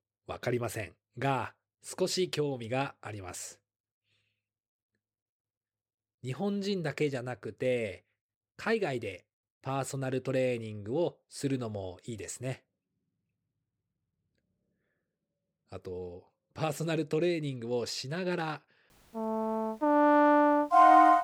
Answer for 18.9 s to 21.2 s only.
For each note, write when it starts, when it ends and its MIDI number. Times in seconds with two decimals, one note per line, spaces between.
19.15 19.72 57
19.82 20.63 62
20.72 21.19 63
20.72 21.20 77
20.72 21.19 78
20.72 21.19 84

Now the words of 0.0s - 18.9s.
わかりませんが、少し興味があります。日本人だけじゃなくて、海外でパーソナルトレーニングをするのもいいですね。あと、パーソナルトレーニングをしながら